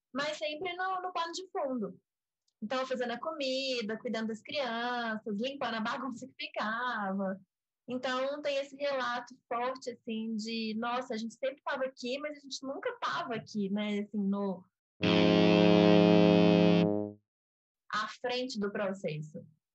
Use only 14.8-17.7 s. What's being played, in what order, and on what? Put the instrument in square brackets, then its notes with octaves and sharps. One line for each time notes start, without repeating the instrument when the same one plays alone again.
[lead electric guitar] F2 F3 [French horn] G#2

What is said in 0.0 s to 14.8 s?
mas sempre no, no pano de fundo. Então, fazendo a comida, cuidando das crianças, limpando a bagunça que ficava. Então, tem esse relato forte, assim, de, nossa, a gente sempre estava aqui, mas a gente nunca estava aqui, né, assim, no,